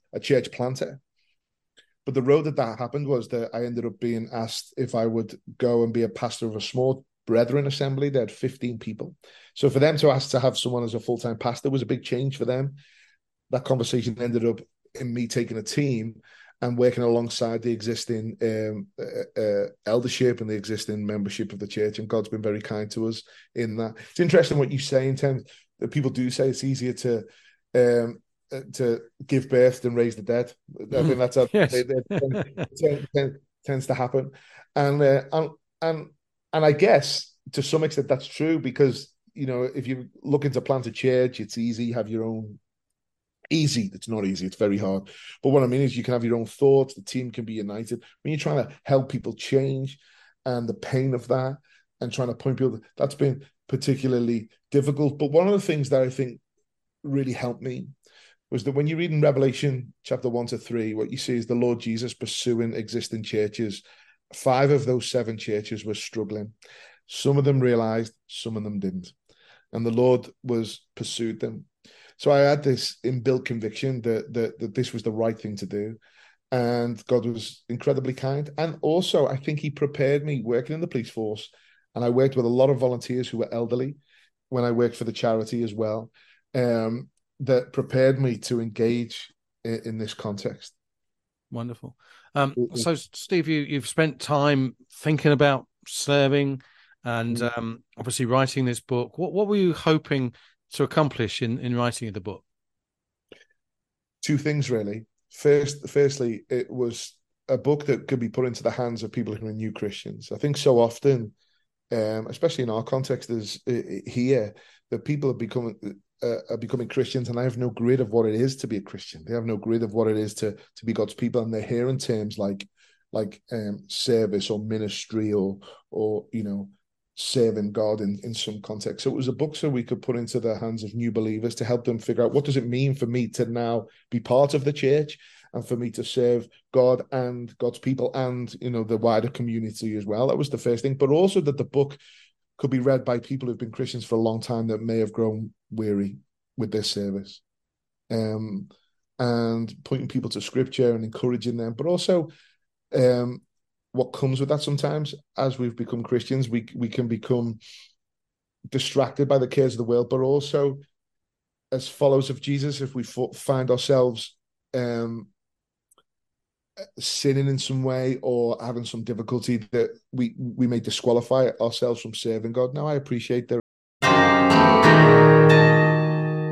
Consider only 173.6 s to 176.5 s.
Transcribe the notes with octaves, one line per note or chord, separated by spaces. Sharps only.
F#2 G4 C5 D#5 F5
A3 B3 G4
A#2 D#3 F#4 G#4 G5 A#5
D#5 A5